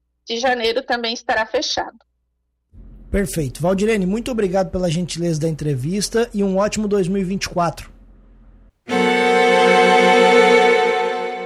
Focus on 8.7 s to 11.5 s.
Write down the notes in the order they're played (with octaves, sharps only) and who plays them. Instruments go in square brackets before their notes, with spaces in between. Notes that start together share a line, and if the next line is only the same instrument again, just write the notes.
[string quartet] F#3 B3 A4 A#4 C5 F#5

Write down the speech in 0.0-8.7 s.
de janeiro também estará fechado. Perfeito. Valdirene, muito obrigado pela gentileza da entrevista e um ótimo 2024.